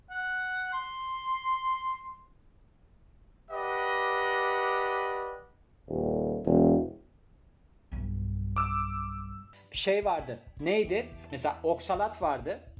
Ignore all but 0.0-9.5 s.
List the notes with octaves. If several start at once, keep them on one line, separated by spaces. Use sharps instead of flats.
F#5
C6
G4 B4 D5 D#5 F#5
D#1
E1
B1 G2
D6 E6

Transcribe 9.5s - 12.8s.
şey vardı. Neydi? Mesela oksalat vardı.